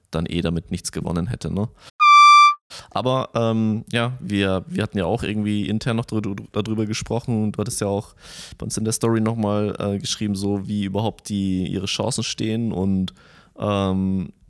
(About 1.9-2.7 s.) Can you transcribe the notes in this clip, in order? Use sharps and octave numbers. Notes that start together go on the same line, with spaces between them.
D6